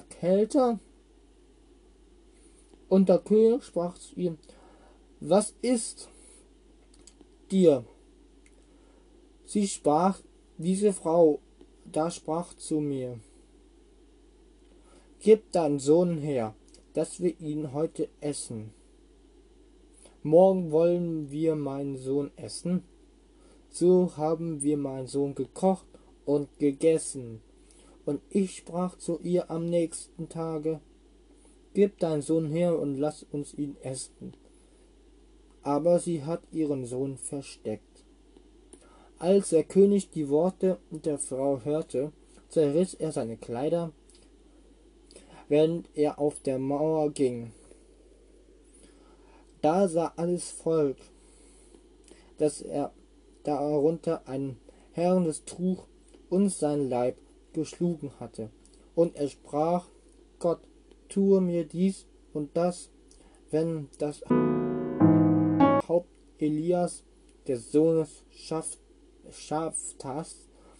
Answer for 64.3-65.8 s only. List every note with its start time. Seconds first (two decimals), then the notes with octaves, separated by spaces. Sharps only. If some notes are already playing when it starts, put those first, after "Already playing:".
Already playing: D#2 D#3 F#3 A3 B3
65.00 G#2 E3
65.60 C#4